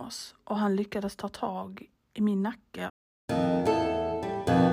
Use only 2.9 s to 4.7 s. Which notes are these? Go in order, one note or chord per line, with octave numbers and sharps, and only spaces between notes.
F2 D#3
E2 A4
G3
F2 B2 D#3